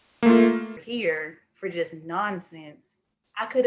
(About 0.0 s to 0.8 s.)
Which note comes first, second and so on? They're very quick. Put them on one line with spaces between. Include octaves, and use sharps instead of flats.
A#3 A3 F4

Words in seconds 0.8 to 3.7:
here for just nonsense, I could